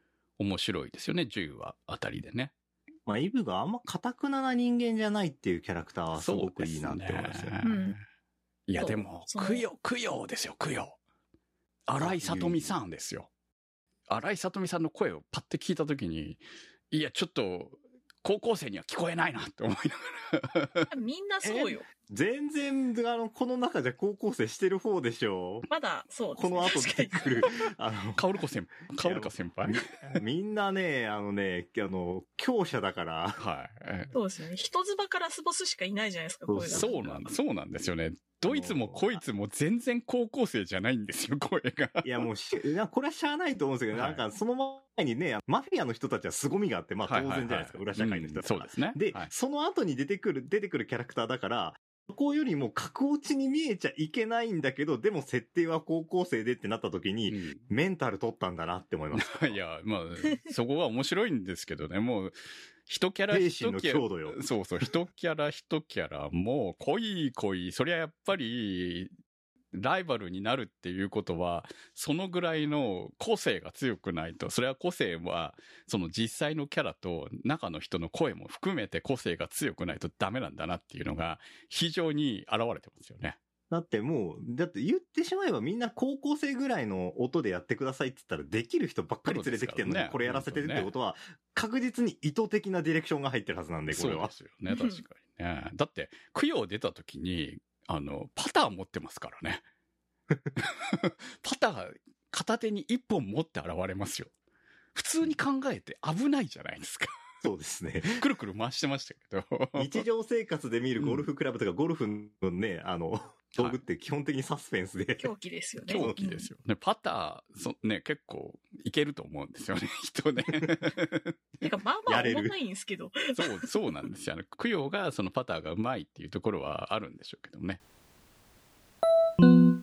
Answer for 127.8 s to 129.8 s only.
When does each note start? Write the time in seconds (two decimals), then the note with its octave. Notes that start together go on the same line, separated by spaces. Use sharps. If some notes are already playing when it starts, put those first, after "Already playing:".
129.03 E5
129.39 F3 B3